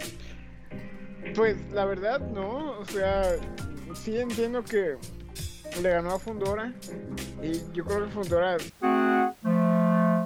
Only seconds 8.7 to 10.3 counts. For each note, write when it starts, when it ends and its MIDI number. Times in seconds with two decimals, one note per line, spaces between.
8.82 9.25 57
8.82 9.25 60
8.82 9.25 66
8.82 9.25 68
8.82 9.25 78
9.45 10.23 53
9.45 10.23 57